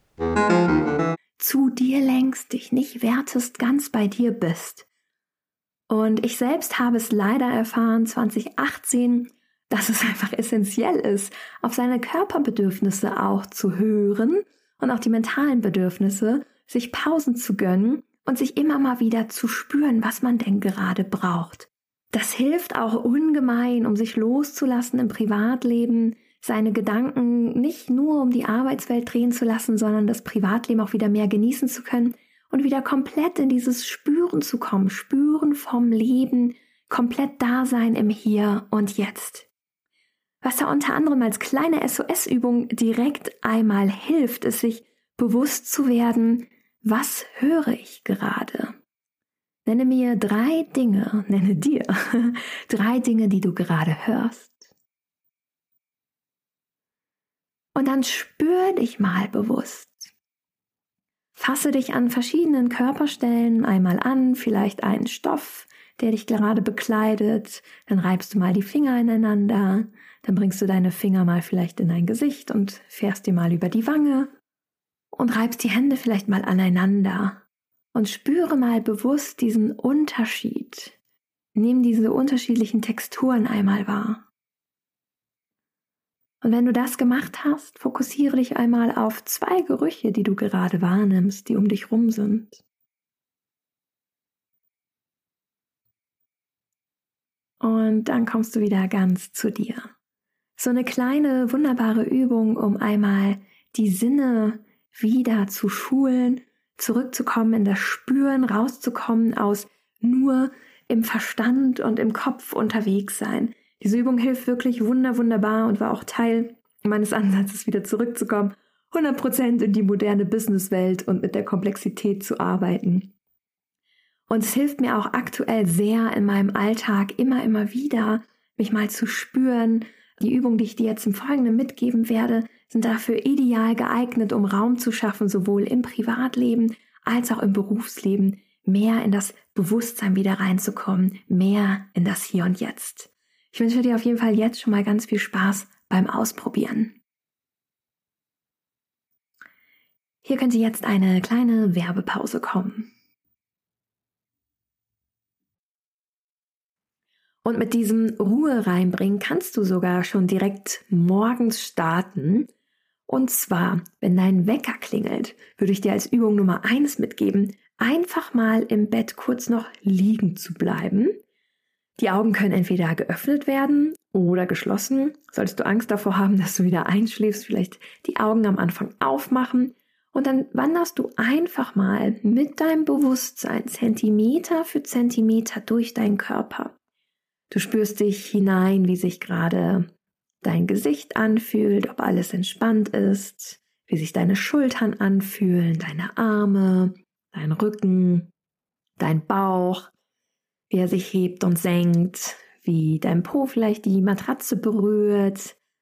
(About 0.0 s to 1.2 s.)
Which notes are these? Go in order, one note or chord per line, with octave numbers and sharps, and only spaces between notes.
E2
G#3
F3
D#2
D3
E3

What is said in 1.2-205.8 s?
zu dir lenkst, dich nicht wertest, ganz bei dir bist. Und ich selbst habe es leider erfahren, 2018 dass es einfach essentiell ist, auf seine Körperbedürfnisse auch zu hören und auch die mentalen Bedürfnisse, sich Pausen zu gönnen und sich immer mal wieder zu spüren, was man denn gerade braucht. Das hilft auch ungemein, um sich loszulassen im Privatleben, seine Gedanken nicht nur um die Arbeitswelt drehen zu lassen, sondern das Privatleben auch wieder mehr genießen zu können und wieder komplett in dieses Spüren zu kommen, Spüren vom Leben, komplett Dasein im Hier und Jetzt. Was da unter anderem als kleine SOS-Übung direkt einmal hilft, ist sich bewusst zu werden, was höre ich gerade? Nenne mir drei Dinge, nenne dir drei Dinge, die du gerade hörst. Und dann spür dich mal bewusst. Fasse dich an verschiedenen Körperstellen einmal an, vielleicht einen Stoff, der dich gerade bekleidet. Dann reibst du mal die Finger ineinander. Dann bringst du deine Finger mal vielleicht in dein Gesicht und fährst dir mal über die Wange und reibst die Hände vielleicht mal aneinander und spüre mal bewusst diesen Unterschied. Nimm diese unterschiedlichen Texturen einmal wahr. Und wenn du das gemacht hast, fokussiere dich einmal auf zwei Gerüche, die du gerade wahrnimmst, die um dich rum sind. Und dann kommst du wieder ganz zu dir. So eine kleine, wunderbare Übung, um einmal die Sinne wieder zu schulen, zurückzukommen in das Spüren, rauszukommen aus nur im Verstand und im Kopf unterwegs sein. Diese Übung hilft wirklich wunder, wunderbar und war auch Teil meines Ansatzes, wieder zurückzukommen, 100% in die moderne Businesswelt und mit der Komplexität zu arbeiten. Und es hilft mir auch aktuell sehr in meinem Alltag immer, immer wieder, mich mal zu spüren. Die Übungen, die ich dir jetzt im Folgenden mitgeben werde, sind dafür ideal geeignet, um Raum zu schaffen, sowohl im Privatleben als auch im Berufsleben, mehr in das Bewusstsein wieder reinzukommen, mehr in das Hier und Jetzt. Ich wünsche dir auf jeden Fall jetzt schon mal ganz viel Spaß beim Ausprobieren. Hier könnte jetzt eine kleine Werbepause kommen. Und mit diesem Ruhe reinbringen kannst du sogar schon direkt morgens starten. Und zwar, wenn dein Wecker klingelt, würde ich dir als Übung Nummer eins mitgeben, einfach mal im Bett kurz noch liegen zu bleiben die Augen können entweder geöffnet werden oder geschlossen. Solltest du Angst davor haben, dass du wieder einschläfst, vielleicht die Augen am Anfang aufmachen und dann wanderst du einfach mal mit deinem Bewusstsein Zentimeter für Zentimeter durch deinen Körper. Du spürst dich hinein, wie sich gerade dein Gesicht anfühlt, ob alles entspannt ist, wie sich deine Schultern anfühlen, deine Arme, dein Rücken, dein Bauch, wie er sich hebt und senkt, wie dein Po vielleicht die Matratze berührt,